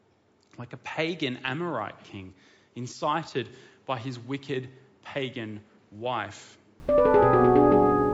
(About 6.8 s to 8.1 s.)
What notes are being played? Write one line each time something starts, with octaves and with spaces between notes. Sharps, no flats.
C4 D5
B4
C4 A4
G#4
B2 G4
F#4
B3
F#4
D4 G#4
G3 G#4
C#4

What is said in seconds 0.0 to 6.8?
like a pagan Amorite king, incited by his wicked pagan wife